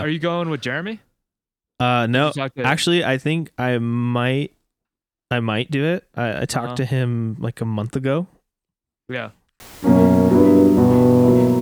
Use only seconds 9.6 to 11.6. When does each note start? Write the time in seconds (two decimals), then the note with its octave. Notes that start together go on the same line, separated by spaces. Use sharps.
9.84 F#2 B2 A#3 C#4
10.31 G2 F#3 B3 E4
10.77 G2 B2 E3 B3 F#4
11.23 F#3 A#3 E4